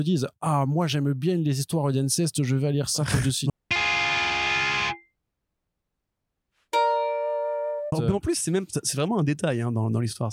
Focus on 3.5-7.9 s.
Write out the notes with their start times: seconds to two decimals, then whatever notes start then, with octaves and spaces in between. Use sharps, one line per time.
3.71 F4 G#4
6.73 A#4 D5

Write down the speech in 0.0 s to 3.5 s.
disent ah moi j'aime bien les histoires d'inceste je vais lire ça tout de suite.